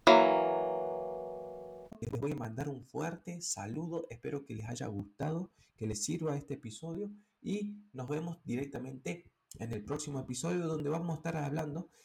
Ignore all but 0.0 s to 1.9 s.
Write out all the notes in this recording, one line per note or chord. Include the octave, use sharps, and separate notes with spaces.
E3 F#3 A#3